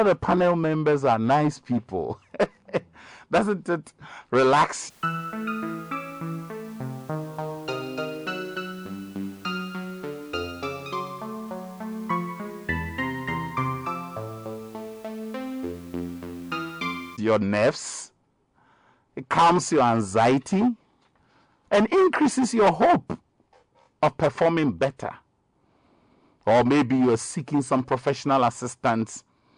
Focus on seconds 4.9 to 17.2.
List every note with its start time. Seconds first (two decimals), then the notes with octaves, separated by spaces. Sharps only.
5.03 E3 E6 F#6
5.33 A3
5.47 D#6 F6
5.63 E3
5.91 C#4 D6 E6
6.21 E3
6.50 A3
6.80 C3
7.09 D#3
7.38 D#3
7.68 C3 D#6 F6
7.97 D#3 D#6 F6
8.27 F#3 E6 F#6
8.56 F#3 E6 F#6
8.85 G2
9.15 G2
9.45 F#3 D#6 F6
9.75 F#3
10.03 D3
10.33 F2 D#6 F6
10.63 C#3 D6 E6
10.86 D#6
10.92 F#3 C6 D6
11.21 A3
11.51 F#3
11.80 A3
12.09 F3 B5 C#6
12.40 G#3
12.69 E2 A5 B5
12.98 C3 A#5 C6
13.27 E2 A#5 C6
13.57 C3 C6 D6
13.86 F3 D6 E6
14.17 A2
14.46 A2
14.75 A3
15.04 A3
15.34 C4
15.63 F2
15.93 F2
16.22 F2
16.52 E3 D#6 F6
16.81 F2 C6 D6